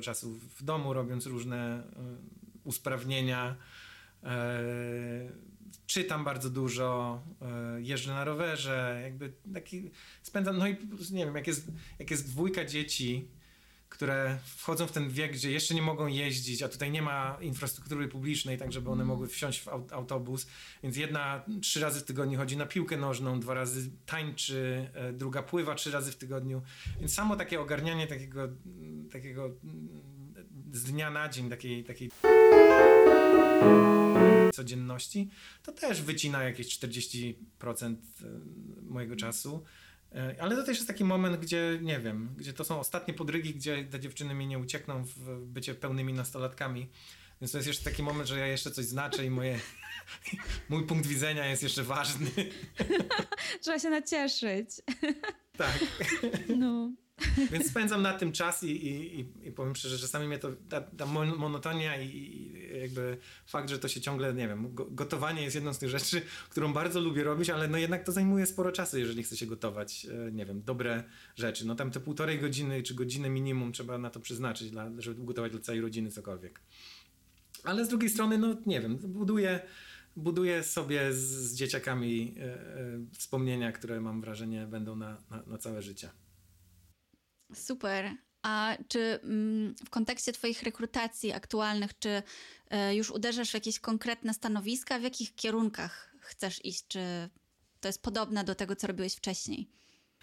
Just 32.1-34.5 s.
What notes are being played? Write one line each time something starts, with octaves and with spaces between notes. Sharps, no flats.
F#4 A4
E4 G#4
C5
F#4 A4
D#4 F#4
D#4 F#4
E3 G#3
F#3 A3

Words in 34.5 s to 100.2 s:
codzienności, to też wycina jakieś 40% e, mojego czasu. E, ale to też jest taki moment, gdzie nie wiem, gdzie to są ostatnie podrygi, gdzie te dziewczyny mi nie uciekną w bycie pełnymi nastolatkami. Więc to jest jeszcze taki moment, że ja jeszcze coś znaczę i moje, mój punkt widzenia jest jeszcze ważny. Trzeba się nacieszyć. Tak. No. Więc spędzam na tym czas i, i, i, powiem szczerze, że czasami mnie to, ta, ta monotonia i, i, jakby fakt, że to się ciągle, nie wiem, gotowanie jest jedną z tych rzeczy, którą bardzo lubię robić, ale no jednak to zajmuje sporo czasu, jeżeli chce się gotować, e, nie wiem, dobre rzeczy. No tam te półtorej godziny czy godzinę minimum trzeba na to przeznaczyć, dla, żeby ugotować dla całej rodziny cokolwiek. Ale z drugiej strony, no nie wiem, buduję buduję sobie z, z dzieciakami e, e, wspomnienia, które mam wrażenie będą na, na, na całe życie. Super. A czy mm, w kontekście Twoich rekrutacji aktualnych, czy e, już uderzasz w jakieś konkretne stanowiska? W jakich kierunkach chcesz iść? Czy to jest podobne do tego, co robiłeś wcześniej?